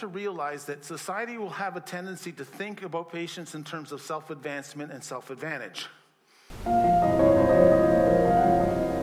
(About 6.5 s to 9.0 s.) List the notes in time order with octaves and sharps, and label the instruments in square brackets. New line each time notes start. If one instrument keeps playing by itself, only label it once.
[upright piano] A#2 F5
F3 F5
C2 D#5
C2 C#5
C2 C5
D#5
F3 C#5
F3 D#5
A#2 C5
F3 A#4
C2 F5
F#5
F3 F5
C2 D#5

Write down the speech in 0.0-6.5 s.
to realize that society will have a tendency to think about patience in terms of self advancement and self advantage.